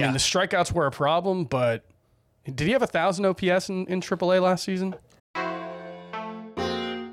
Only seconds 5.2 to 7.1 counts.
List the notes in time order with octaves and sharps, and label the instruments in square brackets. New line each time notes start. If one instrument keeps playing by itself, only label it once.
[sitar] F2 [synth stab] E4 F#4 C5
[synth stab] A3
[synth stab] F2 [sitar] G#3 C4 [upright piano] A#3 F#4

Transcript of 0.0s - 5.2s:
mean, the strikeouts were a problem, but did he have a 1,000 OPS in, in AAA last season?